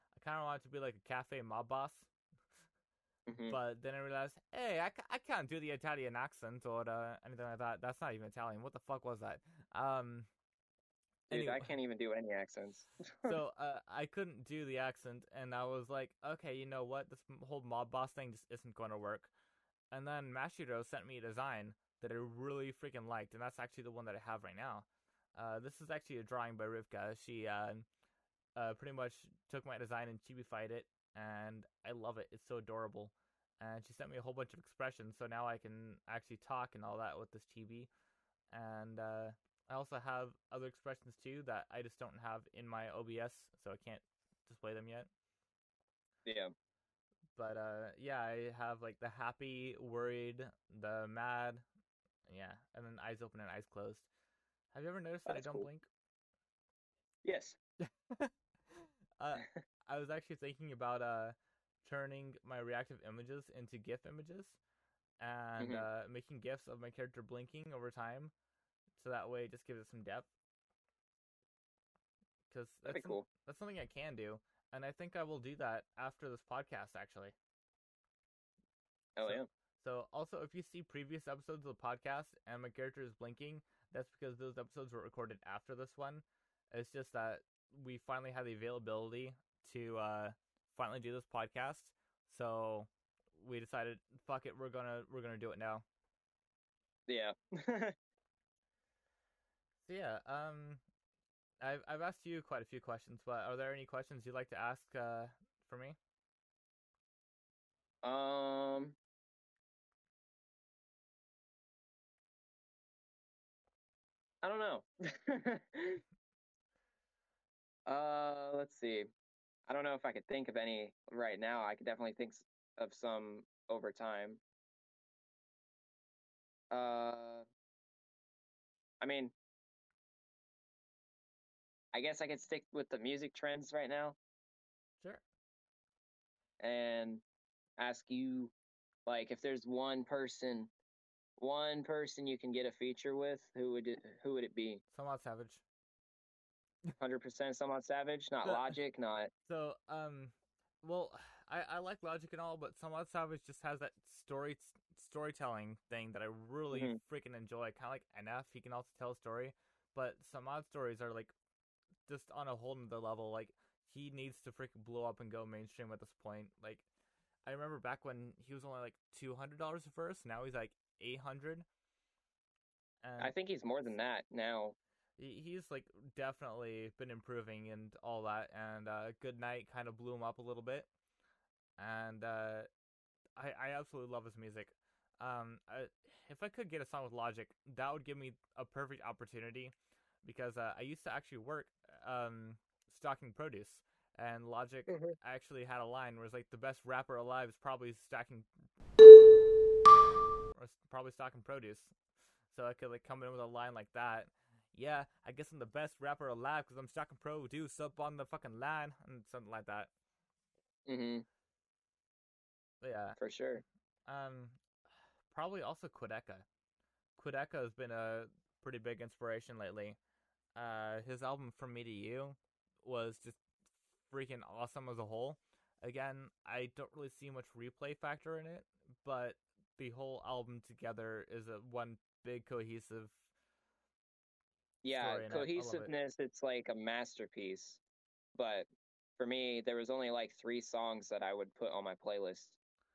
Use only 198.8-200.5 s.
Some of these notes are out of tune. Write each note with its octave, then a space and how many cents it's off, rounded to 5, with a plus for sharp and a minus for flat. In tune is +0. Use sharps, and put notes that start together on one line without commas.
A4 -5
D6 +5